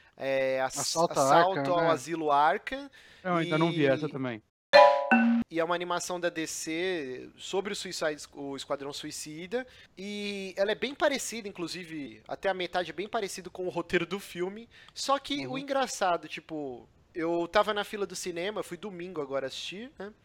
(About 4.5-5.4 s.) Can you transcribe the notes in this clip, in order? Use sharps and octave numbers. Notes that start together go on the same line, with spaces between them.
C#5 D5 F5 G#5 B5
A#3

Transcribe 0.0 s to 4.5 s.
É, Assalto, Assalto ao né? Asilo Arkham. Eu ainda e, não vi essa também.